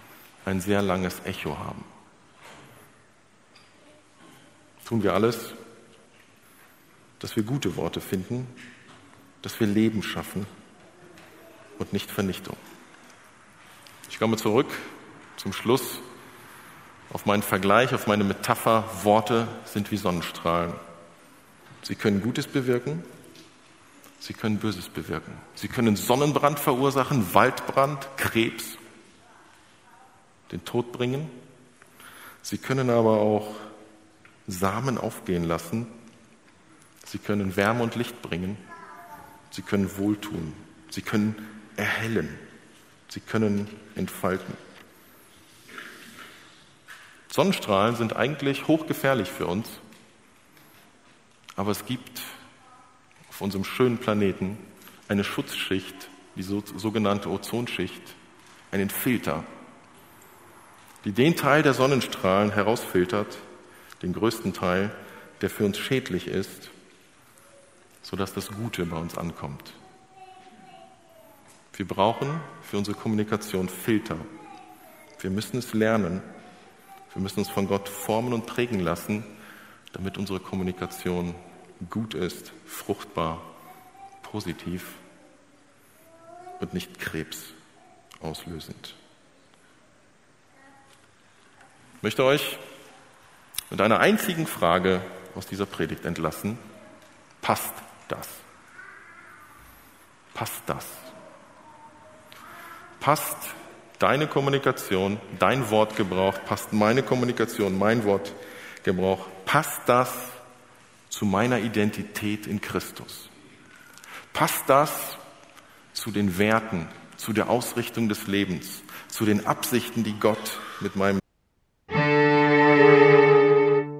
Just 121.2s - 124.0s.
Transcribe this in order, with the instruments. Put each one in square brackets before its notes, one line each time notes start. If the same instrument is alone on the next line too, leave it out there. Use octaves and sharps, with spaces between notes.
[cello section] D3 A4
[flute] G#4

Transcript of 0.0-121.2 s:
ein sehr langes Echo haben. Tun wir alles, dass wir gute Worte finden, dass wir Leben schaffen und nicht Vernichtung. Ich komme zurück zum Schluss auf meinen Vergleich, auf meine Metapher. Worte sind wie Sonnenstrahlen. Sie können Gutes bewirken, sie können Böses bewirken. Sie können Sonnenbrand verursachen, Waldbrand, Krebs, den Tod bringen. Sie können aber auch Samen aufgehen lassen. Sie können Wärme und Licht bringen. Sie können wohltun. Sie können erhellen. Sie können entfalten. Sonnenstrahlen sind eigentlich hochgefährlich für uns, aber es gibt auf unserem schönen Planeten eine Schutzschicht, die sogenannte Ozonschicht, einen Filter, die den Teil der Sonnenstrahlen herausfiltert, den größten Teil, der für uns schädlich ist, sodass das Gute bei uns ankommt. Wir brauchen für unsere Kommunikation Filter. Wir müssen es lernen. Wir müssen uns von Gott formen und prägen lassen, damit unsere Kommunikation gut ist, fruchtbar, positiv und nicht Krebs auslösend. Ich möchte euch mit einer einzigen Frage aus dieser Predigt entlassen. Passt das? Passt das? Passt deine Kommunikation, dein Wortgebrauch, passt meine Kommunikation, mein Wortgebrauch, passt das zu meiner Identität in Christus? Passt das zu den Werten, zu der Ausrichtung des Lebens, zu den Absichten, die Gott mit meinem